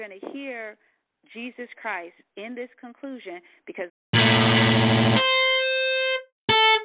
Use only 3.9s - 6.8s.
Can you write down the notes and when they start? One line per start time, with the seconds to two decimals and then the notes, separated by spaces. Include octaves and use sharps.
4.14 A#2 A3
5.16 C5
6.49 A4